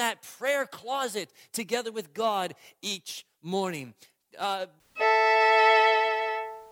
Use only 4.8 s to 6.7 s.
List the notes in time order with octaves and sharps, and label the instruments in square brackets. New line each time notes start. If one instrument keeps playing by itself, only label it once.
[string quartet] A4 E5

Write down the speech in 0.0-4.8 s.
that prayer closet together with God each morning. Uh,